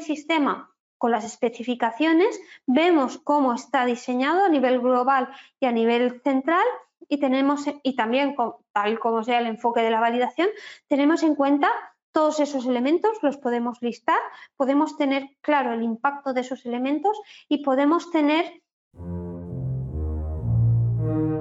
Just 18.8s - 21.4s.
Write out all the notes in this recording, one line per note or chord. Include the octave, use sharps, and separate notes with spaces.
F2
C2
D#2
A#1
D#3